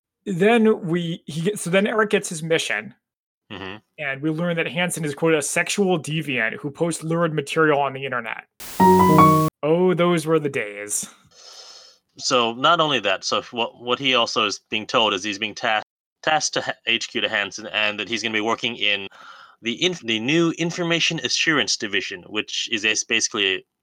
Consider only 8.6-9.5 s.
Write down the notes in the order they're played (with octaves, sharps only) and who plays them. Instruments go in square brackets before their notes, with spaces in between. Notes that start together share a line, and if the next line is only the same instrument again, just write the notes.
[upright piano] F#2 A#5
B5
D#3
C#6